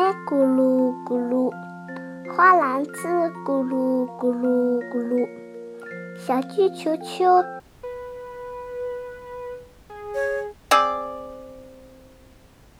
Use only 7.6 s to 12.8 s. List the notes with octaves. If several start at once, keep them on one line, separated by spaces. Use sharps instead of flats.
B4
G#4
C#5
C4 G#4 D5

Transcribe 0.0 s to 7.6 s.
咕噜咕噜，花篮子咕噜咕噜咕噜，小鸡球球